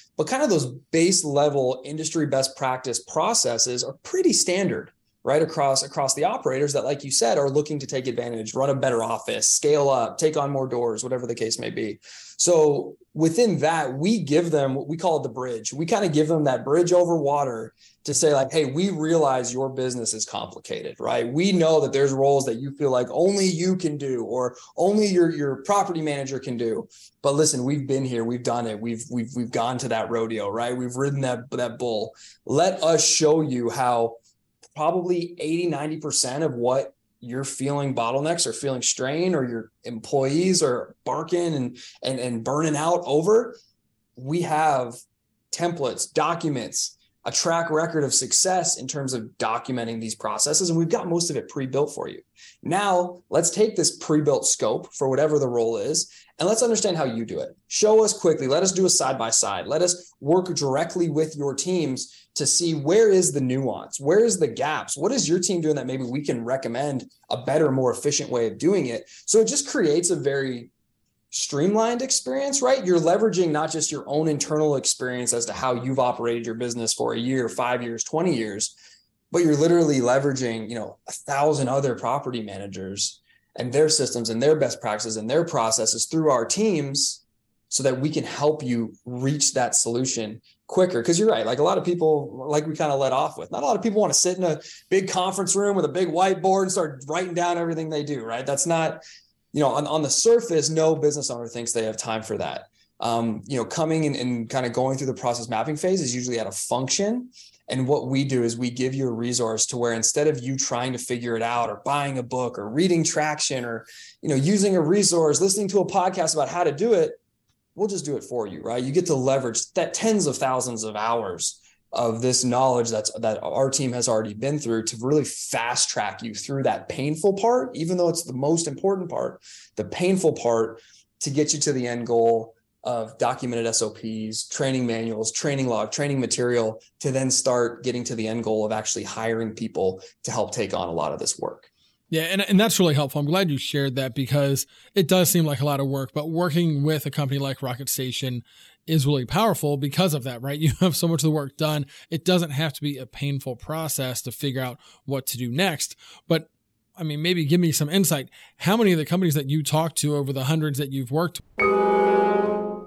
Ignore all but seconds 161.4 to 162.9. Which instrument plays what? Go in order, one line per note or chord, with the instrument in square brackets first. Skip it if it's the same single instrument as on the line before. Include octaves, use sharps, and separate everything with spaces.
[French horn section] F2 F#3 G#3 [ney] G4 [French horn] B4 [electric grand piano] D#6 C#7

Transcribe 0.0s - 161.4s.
but kind of those base level industry best practice processes are pretty standard right across across the operators that like you said are looking to take advantage run a better office scale up take on more doors whatever the case may be. So within that we give them what we call the bridge. We kind of give them that bridge over water to say like hey we realize your business is complicated right? We know that there's roles that you feel like only you can do or only your your property manager can do. But listen we've been here we've done it we've we've we've gone to that rodeo right? We've ridden that that bull. Let us show you how probably 80, 90% of what you're feeling bottlenecks or feeling strain or your employees are barking and, and, and burning out over, we have templates, documents, a track record of success in terms of documenting these processes. And we've got most of it pre-built for you. Now let's take this pre-built scope for whatever the role is and let's understand how you do it. Show us quickly. Let us do a side by side. Let us work directly with your teams to see where is the nuance? Where is the gaps? What is your team doing that maybe we can recommend a better, more efficient way of doing it? So it just creates a very streamlined experience, right? You're leveraging not just your own internal experience as to how you've operated your business for a year, five years, 20 years, but you're literally leveraging, you know, a thousand other property managers and their systems and their best practices and their processes through our teams so that we can help you reach that solution quicker. Cause you're right. Like a lot of people, like we kind of let off with, not a lot of people want to sit in a big conference room with a big whiteboard and start writing down everything they do. Right. That's not, you know, on, on the surface, no business owner thinks they have time for that. Um, you know, coming and, and kind of going through the process mapping phase is usually at a function and what we do is we give you a resource to where instead of you trying to figure it out or buying a book or reading traction or, you know, using a resource, listening to a podcast about how to do it, we'll just do it for you, right? You get to leverage that tens of thousands of hours of this knowledge that's that our team has already been through to really fast track you through that painful part, even though it's the most important part, the painful part to get you to the end goal of documented SOPs, training manuals, training log, training material to then start getting to the end goal of actually hiring people to help take on a lot of this work. Yeah, and, and that's really helpful. I'm glad you shared that because it does seem like a lot of work, but working with a company like Rocket Station is really powerful because of that, right? You have so much of the work done. It doesn't have to be a painful process to figure out what to do next. But I mean, maybe give me some insight. How many of the companies that you talked to over the hundreds that you've worked